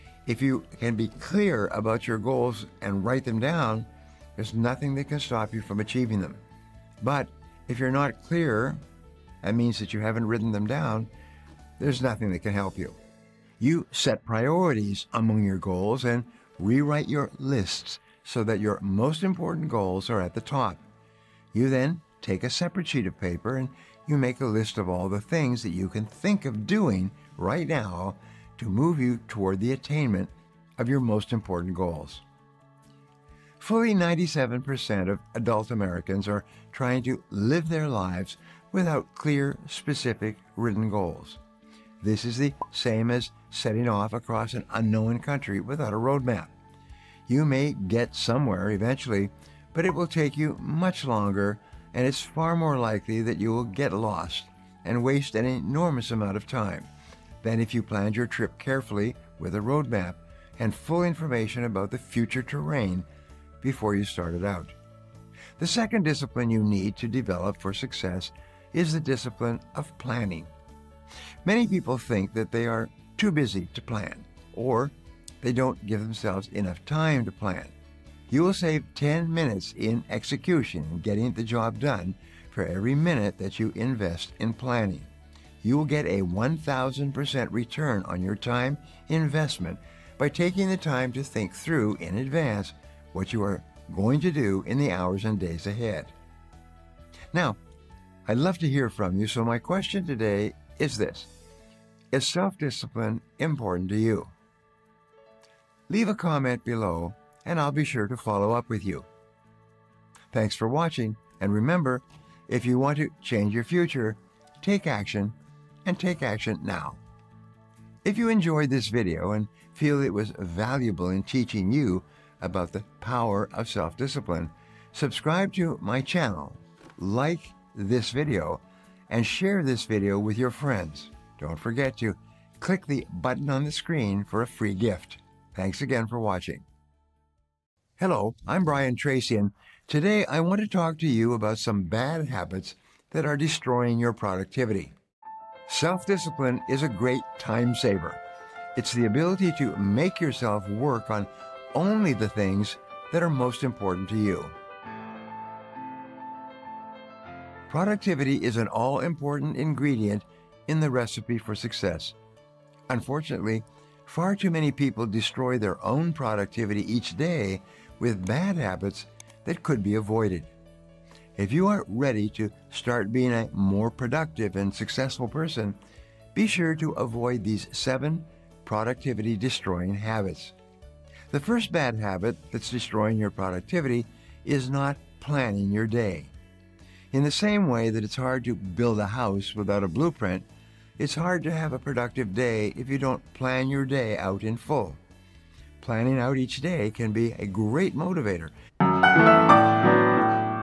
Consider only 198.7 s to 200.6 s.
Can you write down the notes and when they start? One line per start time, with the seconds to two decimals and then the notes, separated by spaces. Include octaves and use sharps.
198.80 F#2
199.03 F#5 F#6
199.16 E3 A3
199.26 E5 E6
199.49 A2 D5 D6
199.83 F#3 B3 D4
200.17 A2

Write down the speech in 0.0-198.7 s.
if you can be clear about your goals and write them down, there's nothing that can stop you from achieving them. But if you're not clear, that means that you haven't written them down, there's nothing that can help you. You set priorities among your goals and rewrite your lists so that your most important goals are at the top. You then take a separate sheet of paper and you make a list of all the things that you can think of doing right now to move you toward the attainment of your most important goals. Fully 97% of adult Americans are trying to live their lives without clear, specific, written goals. This is the same as setting off across an unknown country without a roadmap. You may get somewhere eventually, but it will take you much longer, and it's far more likely that you will get lost and waste an enormous amount of time than if you planned your trip carefully with a roadmap and full information about the future terrain before you started out. The second discipline you need to develop for success is the discipline of planning. Many people think that they are too busy to plan, or they don't give themselves enough time to plan. You will save 10 minutes in execution and getting the job done for every minute that you invest in planning. You will get a 1000% return on your time investment by taking the time to think through in advance what you are going to do in the hours and days ahead. Now, I'd love to hear from you, so my question today is this Is self discipline important to you? Leave a comment below, and I'll be sure to follow up with you. Thanks for watching, and remember if you want to change your future, take action, and take action now. If you enjoyed this video and feel it was valuable in teaching you about the power of self discipline, subscribe to my channel, like this video, and share this video with your friends. Don't forget to click the button on the screen for a free gift. Thanks again for watching. Hello, I'm Brian Tracy, and today I want to talk to you about some bad habits that are destroying your productivity. Self discipline is a great time saver. It's the ability to make yourself work on only the things that are most important to you. Productivity is an all important ingredient in the recipe for success. Unfortunately, far too many people destroy their own productivity each day with bad habits that could be avoided. If you are ready to start being a more productive and successful person, be sure to avoid these seven productivity destroying habits. The first bad habit that's destroying your productivity is not planning your day. In the same way that it's hard to build a house without a blueprint, it's hard to have a productive day if you don't plan your day out in full. Planning out each day can be a great motivator,